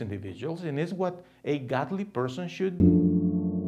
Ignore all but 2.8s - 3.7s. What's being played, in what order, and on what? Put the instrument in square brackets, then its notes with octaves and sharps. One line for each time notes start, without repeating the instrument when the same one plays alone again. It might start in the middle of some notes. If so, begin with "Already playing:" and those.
Already playing: [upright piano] F#2 F3 A3 D4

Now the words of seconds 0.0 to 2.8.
individuals, and it's what a godly person should